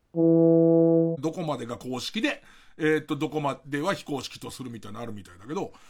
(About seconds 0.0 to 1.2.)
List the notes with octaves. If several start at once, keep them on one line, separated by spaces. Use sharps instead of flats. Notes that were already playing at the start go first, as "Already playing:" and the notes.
E3